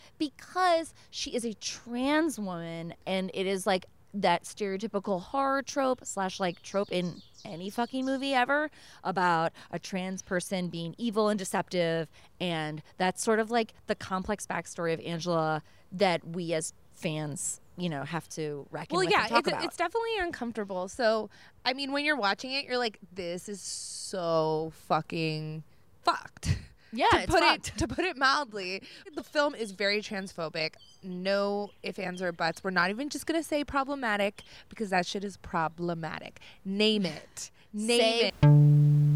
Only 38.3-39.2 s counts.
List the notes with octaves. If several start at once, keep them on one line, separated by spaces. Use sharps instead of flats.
D3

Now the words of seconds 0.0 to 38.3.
because she is a trans woman and it is like that stereotypical horror trope slash like trope in any fucking movie ever about a trans person being evil and deceptive and that's sort of like the complex backstory of angela that we as fans you know have to reckon Well, yeah, it's, it's definitely uncomfortable. So, I mean, when you're watching it, you're like, this is so fucking fucked. Yeah, to it's put fucked. it to put it mildly, the film is very transphobic. No ifs, ands, or buts. We're not even just gonna say problematic because that shit is problematic. Name it. Name Say it.